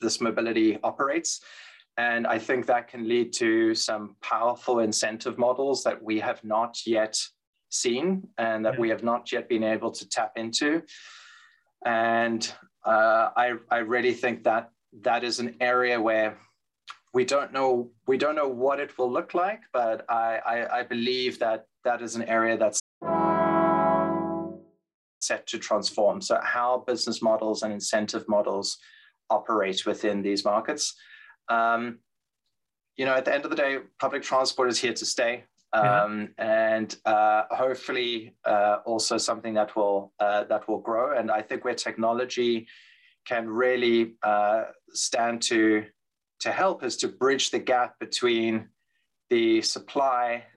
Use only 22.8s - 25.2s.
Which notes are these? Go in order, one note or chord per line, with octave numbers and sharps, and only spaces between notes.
F#2 E3 G#3 C#4 E4